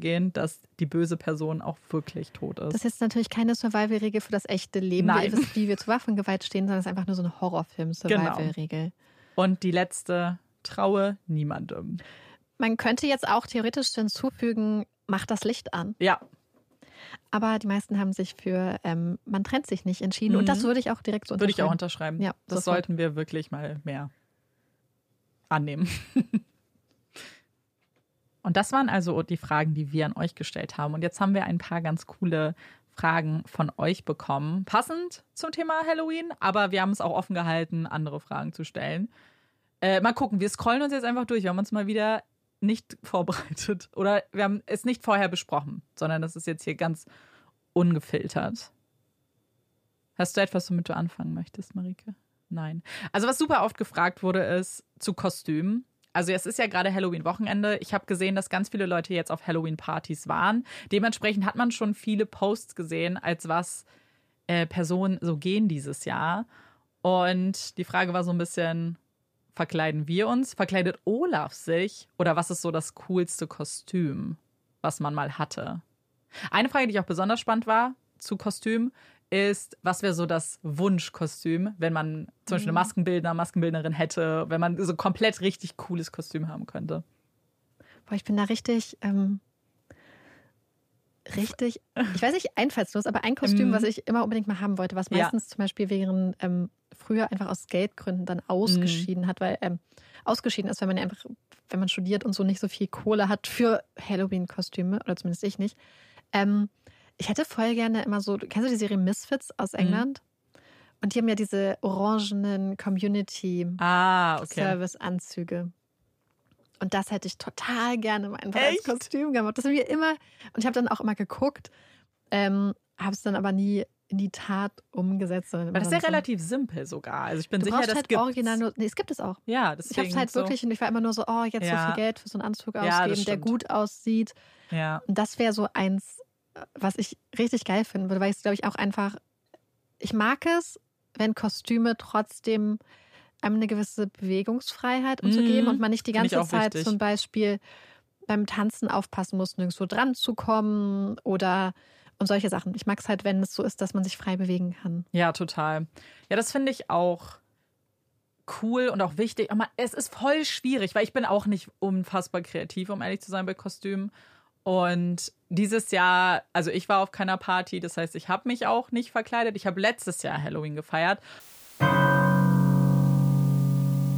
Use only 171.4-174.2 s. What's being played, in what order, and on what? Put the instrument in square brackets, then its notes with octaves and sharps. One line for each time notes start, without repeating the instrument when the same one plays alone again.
[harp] F#1 C#3 B3 C#4 C5 G6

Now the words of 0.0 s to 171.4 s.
gehen, dass die böse Person auch wirklich tot ist. Das ist jetzt natürlich keine Survival-Regel für das echte Leben, Nein. wie, wie wir zu Waffengewalt stehen, sondern es ist einfach nur so eine Horrorfilm-Survival-Regel. Und die letzte, traue niemandem. Man könnte jetzt auch theoretisch hinzufügen, mach das Licht an. Ja, Aber die meisten haben sich für ähm, man trennt sich nicht entschieden. Und Mhm. das würde ich auch direkt so würde ich auch unterschreiben. unterschreiben. Ja, das sofort. sollten wir wirklich mal mehr annehmen. Und das waren also die Fragen, die wir an euch gestellt haben. Und jetzt haben wir ein paar ganz coole Fragen von euch bekommen. Passend zum Thema Halloween, aber wir haben es auch offen gehalten, andere Fragen zu stellen. Äh, mal gucken, wir scrollen uns jetzt einfach durch. Wir haben uns mal wieder nicht vorbereitet oder wir haben es nicht vorher besprochen, sondern das ist jetzt hier ganz ungefiltert. Hast du etwas, womit du anfangen möchtest, Marike? Nein. Also was super oft gefragt wurde, ist zu Kostümen. Also es ist ja gerade Halloween-Wochenende. Ich habe gesehen, dass ganz viele Leute jetzt auf Halloween-Partys waren. Dementsprechend hat man schon viele Posts gesehen, als was äh, Personen so gehen dieses Jahr. Und die Frage war so ein bisschen, verkleiden wir uns? Verkleidet Olaf sich? Oder was ist so das coolste Kostüm, was man mal hatte? Eine Frage, die auch besonders spannend war zu Kostüm, ist, was wäre so das Wunschkostüm, wenn man zum Beispiel eine Maskenbildner, Maskenbildnerin hätte, wenn man so komplett richtig cooles Kostüm haben könnte. Boah, ich bin da richtig, ähm, richtig, ich weiß nicht, einfallslos, aber ein Kostüm, Ähm, was ich immer unbedingt mal haben wollte, was ja. meistens zum Beispiel während ähm, früher einfach aus Geldgründen dann ausgeschieden hat, weil ähm, ausgeschieden ist, wenn man ja einfach, wenn man studiert und so nicht so viel Kohle hat für Halloween-Kostüme, oder zumindest ich nicht. Ähm, ich hätte voll gerne immer so, kennst du die Serie Misfits aus England? Und die haben ja diese orangenen Community Ah, okay. Service-Anzüge. Und das hätte ich total gerne mal einfach Echt? als Kostüm gemacht. Das haben wir immer, und ich habe dann auch immer geguckt, ähm, habe es dann aber nie in die Tat umgesetzt. sondern Aber das ist ja so- relativ simpel sogar. Also ich bin Du sicher, das halt gibt's. original nur, nee, es gibt es auch. Ja, Ich deswegen habe es halt so. wirklich und ich war immer nur so, oh, jetzt Ja. so viel Geld für so einen Anzug Ja, das ausgeben, der stimmt. gut aussieht. Ja. Und das wäre so eins, was ich richtig geil finden würde, weil ich glaube ich auch einfach, ich mag es, wenn Kostüme trotzdem einem eine gewisse Bewegungsfreiheit Mhm. geben und man nicht die ganze Zeit wichtig. zum Beispiel beim Tanzen aufpassen muss, nirgendwo dran zu kommen oder und solche Sachen. Ich mag es halt, wenn es so ist, dass man sich frei bewegen kann. Ja, total. Ja, das finde ich auch cool und auch wichtig. Aber es ist voll schwierig, weil ich bin auch nicht unfassbar kreativ, um ehrlich zu sein, bei Kostümen. Und dieses Jahr, also ich war auf keiner Party, das heißt, ich habe mich auch nicht verkleidet. Ich habe letztes Jahr Halloween gefeiert